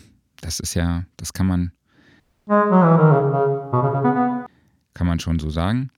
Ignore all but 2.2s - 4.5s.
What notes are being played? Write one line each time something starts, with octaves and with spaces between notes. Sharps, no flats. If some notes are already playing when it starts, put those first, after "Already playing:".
G#3
F#3
E3
D#3
C#3
C#3
B2
C#3
C#3
B3
B3